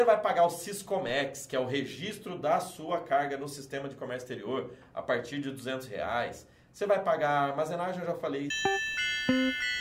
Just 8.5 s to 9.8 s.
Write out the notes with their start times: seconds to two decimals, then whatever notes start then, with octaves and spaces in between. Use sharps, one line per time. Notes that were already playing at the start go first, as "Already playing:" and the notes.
Already playing: A6 E7 G7
8.65 G4
8.97 F#6 C7 F#7
9.29 C4
9.60 F#6 B6 F#7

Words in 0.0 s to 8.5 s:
vai pagar o Siscomex, que é o registro da sua carga no sistema de comércio exterior, a partir de 200 reais. Você vai pagar armazenagem, eu já falei